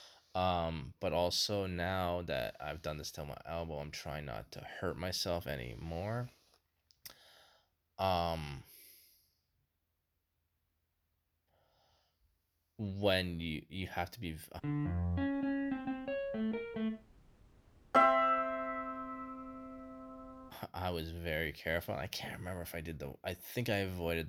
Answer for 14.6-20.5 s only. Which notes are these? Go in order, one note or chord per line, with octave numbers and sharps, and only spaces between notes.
D3
F2
C#4
C#4
C4
C4
C#5
A3
A#4
A3
C4 E5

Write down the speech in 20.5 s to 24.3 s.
i was very careful i can't remember if i did the i think i avoided